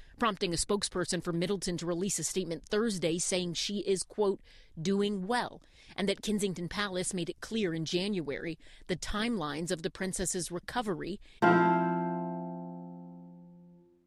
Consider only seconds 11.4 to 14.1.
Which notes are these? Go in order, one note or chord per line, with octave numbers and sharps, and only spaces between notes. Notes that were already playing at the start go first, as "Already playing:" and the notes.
F3 C4 E4 F5